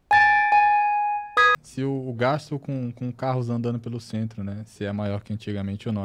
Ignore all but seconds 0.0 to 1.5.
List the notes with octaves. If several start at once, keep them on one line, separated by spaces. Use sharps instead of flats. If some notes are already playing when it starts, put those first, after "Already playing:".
G#5 A6 D7
G#5
B4 D#6 G#6 B6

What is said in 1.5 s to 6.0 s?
Se o, o gasto com, com carros andando pelo centro, né? Se é maior que antigamente ou não.